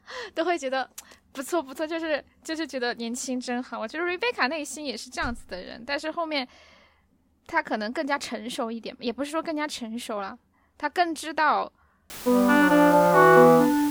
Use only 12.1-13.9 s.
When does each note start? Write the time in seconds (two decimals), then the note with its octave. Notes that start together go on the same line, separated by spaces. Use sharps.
12.26 G3 B3
12.48 D4
12.62 F#3
12.69 F3 D4
12.92 D4
13.13 E3 F#4
13.36 B3
13.58 D4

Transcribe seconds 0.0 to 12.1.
都会觉得不错不错，就是就是觉得年轻真好。我觉得 Rebecca 内心也是这样子的人，但是后面 他可能更加成熟一点，也不是说更加成熟了，他更知道